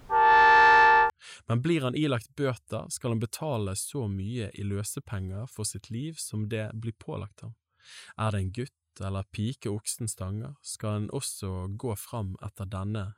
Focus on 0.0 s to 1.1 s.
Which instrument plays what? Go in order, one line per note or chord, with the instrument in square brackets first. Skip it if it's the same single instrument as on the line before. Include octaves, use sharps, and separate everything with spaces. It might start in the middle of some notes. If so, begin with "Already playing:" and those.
[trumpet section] G4 A#4 A5